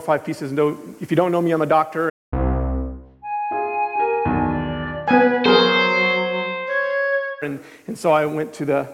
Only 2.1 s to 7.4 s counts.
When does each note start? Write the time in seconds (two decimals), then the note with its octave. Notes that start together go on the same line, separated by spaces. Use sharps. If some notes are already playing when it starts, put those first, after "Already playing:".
2.33 C2
3.22 G#5
3.51 F4 G#4
3.95 G4 A#4
4.25 B1 E2 D#3
4.49 D5
5.08 B3 B4 G#5
5.45 F#3 B3 G#4 A#4 C5
6.68 C#5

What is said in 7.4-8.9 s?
And, and so I went to the